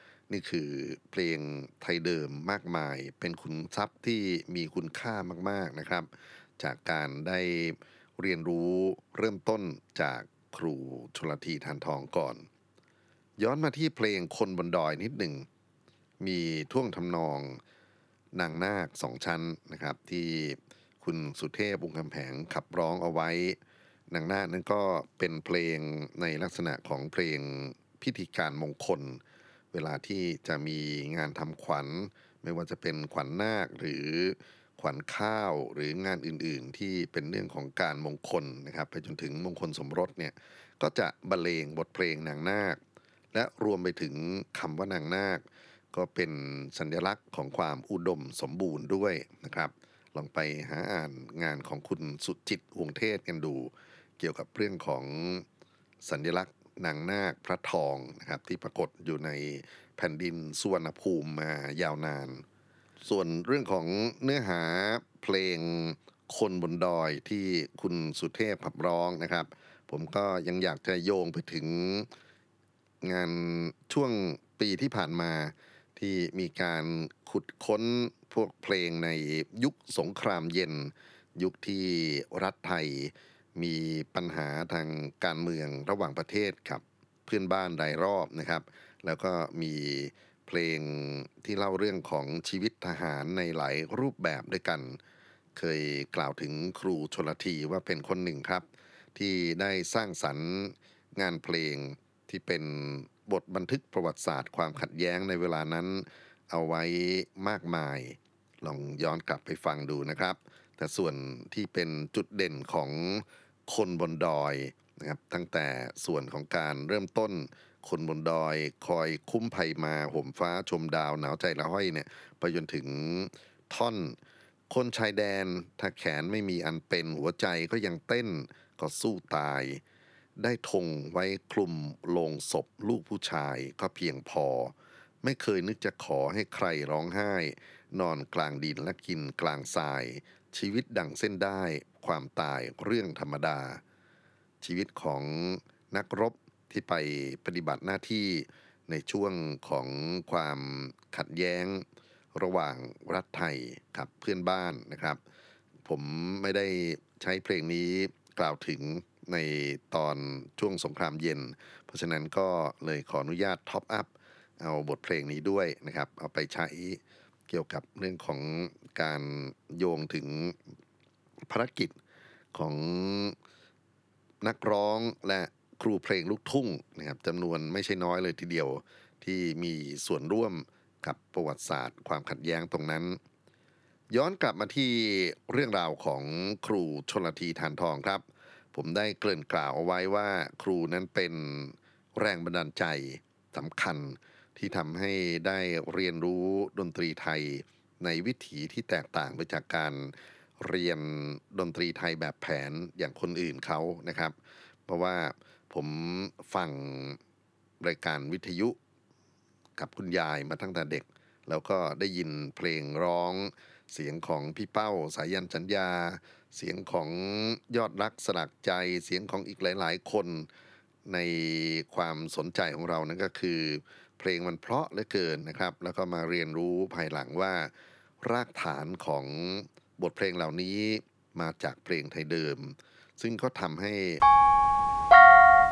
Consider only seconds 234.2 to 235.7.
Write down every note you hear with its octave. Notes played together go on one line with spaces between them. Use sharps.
G#5 C#6
F5 F#5 C#6 F6 A#6